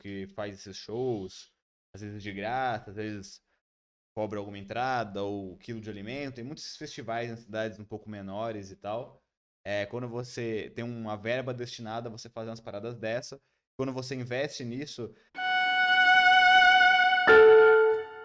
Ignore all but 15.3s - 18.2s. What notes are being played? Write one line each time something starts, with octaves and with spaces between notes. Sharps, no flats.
F#5
A4 F6 A6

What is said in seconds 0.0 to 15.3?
que faz esses shows, às vezes de graça, às vezes cobra alguma entrada ou quilo de alimento, tem muitos festivais em cidades um pouco menores e tal. É, quando você tem uma verba destinada a você fazer umas paradas dessa, quando você investe nisso,